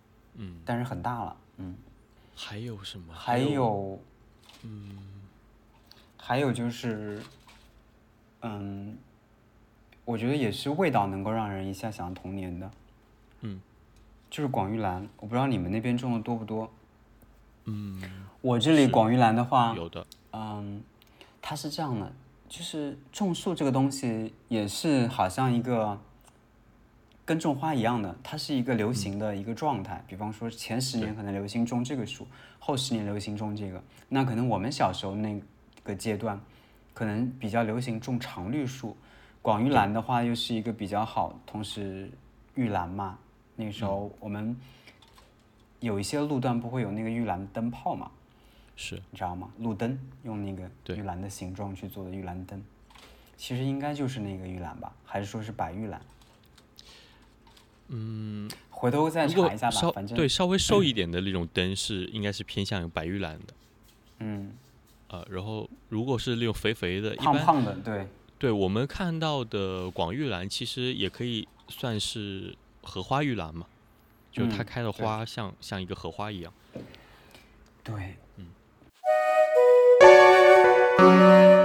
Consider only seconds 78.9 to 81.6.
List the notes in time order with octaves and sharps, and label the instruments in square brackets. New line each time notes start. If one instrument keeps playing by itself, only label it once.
[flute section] D#5 F#5
B4
[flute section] F#4 [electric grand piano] C#5 D5 A5
[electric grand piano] B4
[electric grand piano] F#3 [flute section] C#4 F#4 D6
[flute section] D5